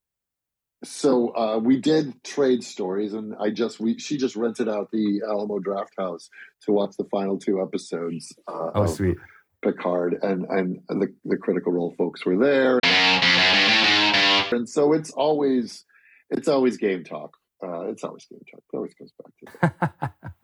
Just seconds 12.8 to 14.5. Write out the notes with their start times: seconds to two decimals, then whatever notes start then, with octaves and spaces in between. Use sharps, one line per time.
12.84 F2
12.91 F#2
13.23 F2
13.38 F#2
13.53 G2
13.68 A2
13.84 G#2
14.14 G2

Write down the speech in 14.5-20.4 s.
and so it's always it's always game talk. Uh, it's always game talk. It always comes back to that.